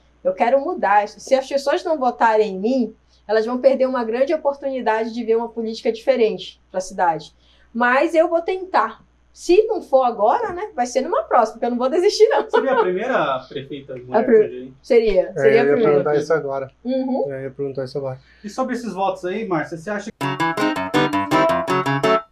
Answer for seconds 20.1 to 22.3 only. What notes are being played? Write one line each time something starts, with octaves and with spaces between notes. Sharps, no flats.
C#3 F#3
E3
G#3 C4 D#4
F#2
D3 G3 B3 D#4
G2
D#3 G3 C4 E4
F2
C#3 F#3
C#3
F#3 A3 C#4